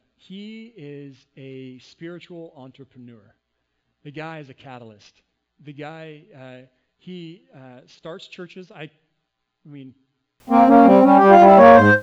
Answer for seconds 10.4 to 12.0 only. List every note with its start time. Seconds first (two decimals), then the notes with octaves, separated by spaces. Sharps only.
10.50 A#3 C4
10.67 A#3 C#4
10.85 G3 C4
11.03 G3 C#4
11.17 G3 G4
11.30 F4
11.39 G3 E4
11.57 A#3 C#5
11.75 G#2 C5